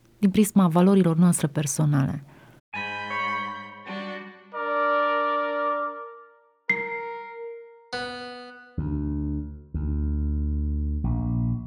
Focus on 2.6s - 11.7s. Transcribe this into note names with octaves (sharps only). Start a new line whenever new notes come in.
G#2 G#5 B5 G6
C#5
G3 D4 F#4
D4 A#4 D5 D6
A#4 C7
B3
D2
D2
A#1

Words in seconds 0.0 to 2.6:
Din prisma valorilor noastre personale.